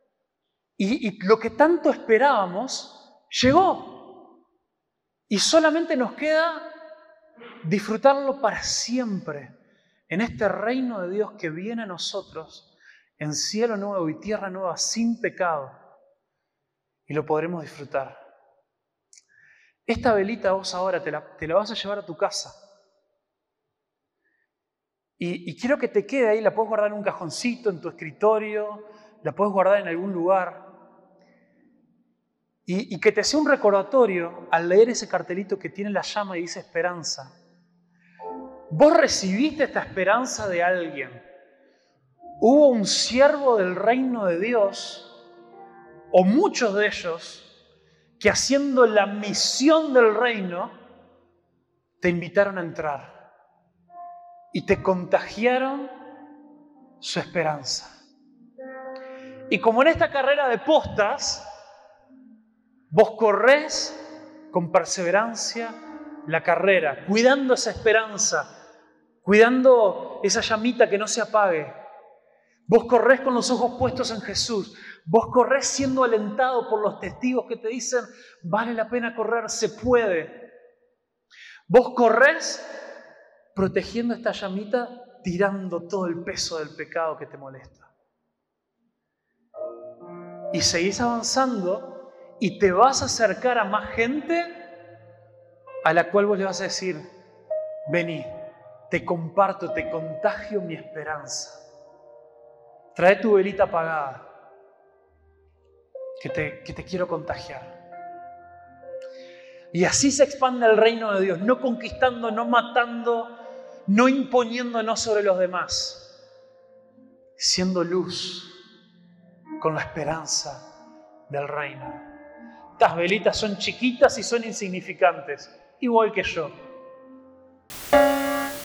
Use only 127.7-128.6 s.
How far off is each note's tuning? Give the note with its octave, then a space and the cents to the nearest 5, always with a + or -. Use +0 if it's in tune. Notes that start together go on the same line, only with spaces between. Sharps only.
C#4 -15 D5 -25 F5 +20